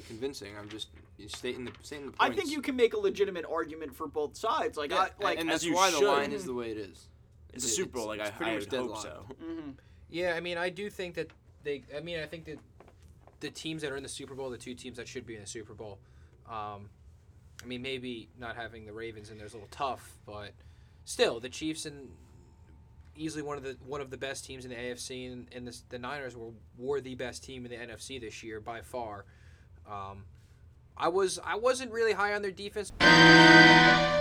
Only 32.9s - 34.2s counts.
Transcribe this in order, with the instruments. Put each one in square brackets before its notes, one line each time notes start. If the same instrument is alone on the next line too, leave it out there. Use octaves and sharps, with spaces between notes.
[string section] E3 D#4 G6 [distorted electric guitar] B3 F4
[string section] D5